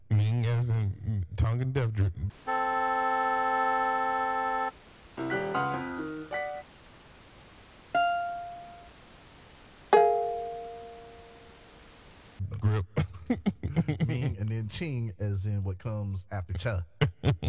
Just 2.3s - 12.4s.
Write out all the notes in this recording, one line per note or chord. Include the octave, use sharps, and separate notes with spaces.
C4 A4
C2 E4
D#1 G3 G4 F#6 B6
C#2 B4 F#5 C6 D#6 F6
F2
D#3
D5 F#5 B6
F5
G#4 A#4 F5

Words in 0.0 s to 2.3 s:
Ming as in tongue and death dri-